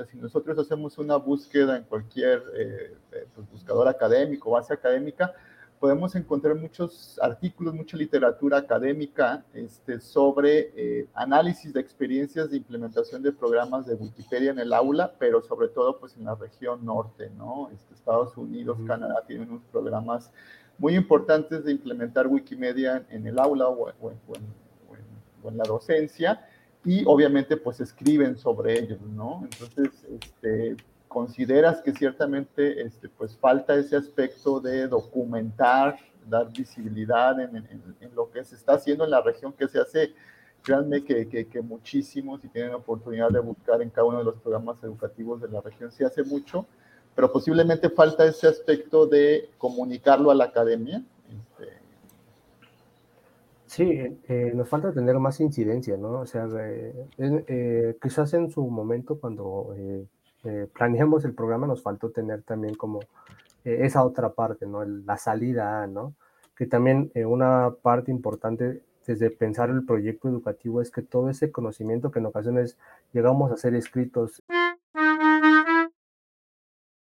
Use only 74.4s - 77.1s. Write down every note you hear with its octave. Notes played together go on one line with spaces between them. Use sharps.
F4
D#4
D#4
D#4
E4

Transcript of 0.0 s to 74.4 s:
si nosotros hacemos una búsqueda en cualquier eh, eh, pues, buscador académico, base académica, podemos encontrar muchos artículos, mucha literatura académica este, sobre eh, análisis de experiencias de implementación de programas de Wikipedia en el aula, pero sobre todo pues en la región norte, ¿no? Este, Estados Unidos, Canadá tienen unos programas muy importantes de implementar Wikimedia en el aula o, o en la docencia y obviamente pues escriben sobre ellos, ¿no? Entonces, este, consideras que ciertamente este, pues falta ese aspecto de documentar, dar visibilidad en, lo que se está haciendo en la región que se hace, créanme que, que, que muchísimos, si tienen oportunidad de buscar en cada uno de los programas educativos de la región, se hace mucho, pero posiblemente falta ese aspecto de comunicarlo a la academia, este, Sí, eh, nos falta tener más incidencia, ¿no? O sea, eh, eh, quizás en su momento cuando planeamos el programa nos faltó tener también como esa otra parte, ¿no? la salida, ¿no? Que también una parte importante desde pensar el proyecto educativo es que todo ese conocimiento que en ocasiones llegamos a hacer escritos